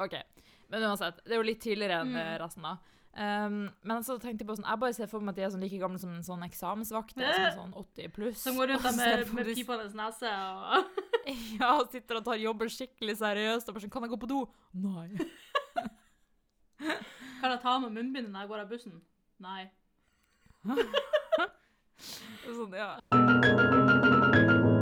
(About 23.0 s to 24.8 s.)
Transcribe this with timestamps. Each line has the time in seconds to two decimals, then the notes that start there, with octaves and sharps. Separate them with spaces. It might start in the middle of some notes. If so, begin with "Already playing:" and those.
23.12 B2 G#3 E6
23.28 F6
23.42 B2 G#3 G#6
23.58 F6
23.72 C3 G#3 E6
23.88 F6
24.02 C3 G#3 F6
24.12 E6
24.22 F6
24.33 A2 E3 G#3 G#6
24.48 F6
24.63 A2 E3 G#3